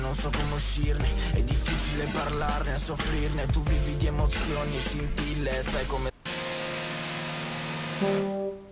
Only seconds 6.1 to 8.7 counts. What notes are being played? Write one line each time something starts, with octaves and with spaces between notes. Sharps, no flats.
D#2 F3
G3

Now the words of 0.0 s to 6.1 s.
non so come uscirne. È difficile parlarne, soffrirne. Tu vivi di emozioni e scintille. Sai come